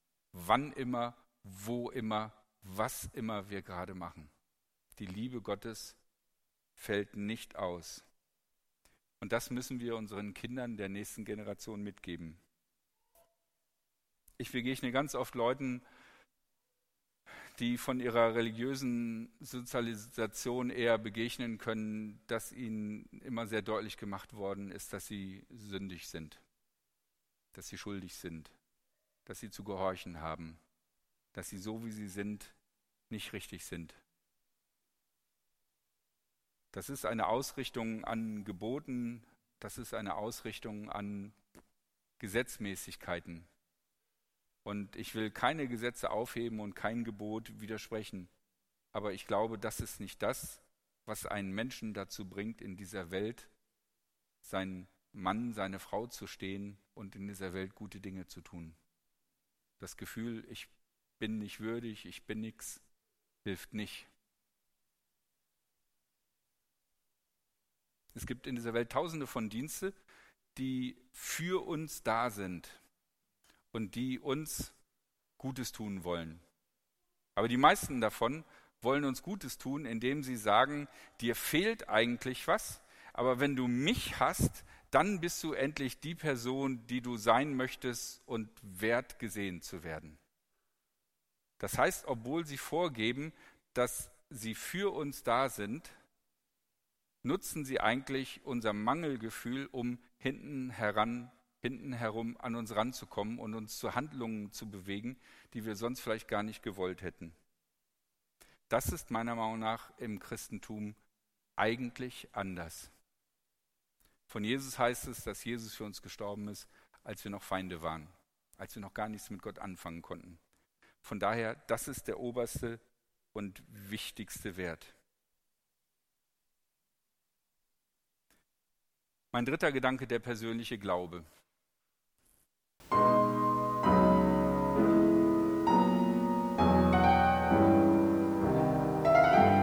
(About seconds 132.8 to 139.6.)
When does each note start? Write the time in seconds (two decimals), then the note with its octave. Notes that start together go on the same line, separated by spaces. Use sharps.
132.92 B2 G#3 B3 D#4 C6
133.83 C#2 C#3 F#3 B3 D#4 B5
134.75 A2 E3 G#3 B3
135.67 A#2 F#3 B3 A#5
136.58 E2 B2 F#3 G#5
136.93 F#5
137.04 G5
137.50 G2 E3 G#3 C#4
138.41 C2 C3 D#3
139.05 E5
139.15 F5
139.24 F#5
139.33 G2 D3 F3 G5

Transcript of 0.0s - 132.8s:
Wann immer, wo immer, was immer wir gerade machen. Die Liebe Gottes fällt nicht aus. Und das müssen wir unseren Kindern der nächsten Generation mitgeben. Ich begegne ganz oft Leuten, die von ihrer religiösen Sozialisation eher begegnen können, dass ihnen immer sehr deutlich gemacht worden ist, dass sie sündig sind, dass sie schuldig sind, dass sie zu gehorchen haben, dass sie so wie sie sind nicht richtig sind. Das ist eine Ausrichtung an Geboten, das ist eine Ausrichtung an Gesetzmäßigkeiten. Und ich will keine Gesetze aufheben und kein Gebot widersprechen. Aber ich glaube, das ist nicht das, was einen Menschen dazu bringt, in dieser Welt sein Mann, seine Frau zu stehen und in dieser Welt gute Dinge zu tun. Das Gefühl, ich bin nicht würdig, ich bin nichts, hilft nicht. Es gibt in dieser Welt tausende von Dienste, die für uns da sind und die uns Gutes tun wollen. Aber die meisten davon wollen uns Gutes tun, indem sie sagen, dir fehlt eigentlich was, aber wenn du mich hast, dann bist du endlich die Person, die du sein möchtest und wert gesehen zu werden. Das heißt, obwohl sie vorgeben, dass sie für uns da sind, nutzen sie eigentlich unser Mangelgefühl, um hinten heran, hinten herum an uns ranzukommen und uns zu Handlungen zu bewegen, die wir sonst vielleicht gar nicht gewollt hätten. Das ist meiner Meinung nach im Christentum eigentlich anders. Von Jesus heißt es, dass Jesus für uns gestorben ist, als wir noch Feinde waren, als wir noch gar nichts mit Gott anfangen konnten. Von daher, das ist der oberste und wichtigste Wert. Mein dritter Gedanke, der persönliche Glaube.